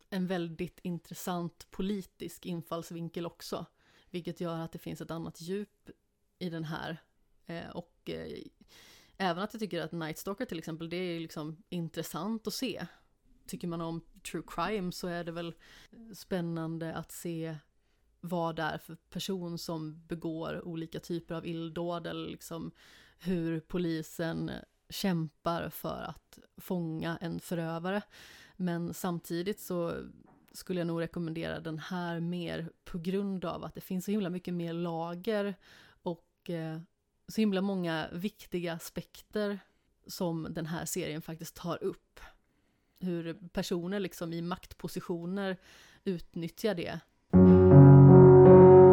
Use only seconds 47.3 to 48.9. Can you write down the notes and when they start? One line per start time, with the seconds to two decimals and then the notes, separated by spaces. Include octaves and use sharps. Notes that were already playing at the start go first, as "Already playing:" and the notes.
47.33 F#2
47.71 C#3
48.09 F#3
48.45 F#3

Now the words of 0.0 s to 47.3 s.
en väldigt intressant politisk infallsvinkel också. Vilket gör att det finns ett annat djup i den här. Eh, och eh, även att jag tycker att Night Stalker till exempel, det är liksom intressant att se. Tycker man om true crime så är det väl spännande att se vad det är för person som begår olika typer av illdåd eller liksom hur polisen kämpar för att fånga en förövare. Men samtidigt så skulle jag nog rekommendera den här mer på grund av att det finns så himla mycket mer lager och eh, så himla många viktiga aspekter som den här serien faktiskt tar upp. Hur personer liksom i maktpositioner utnyttjar det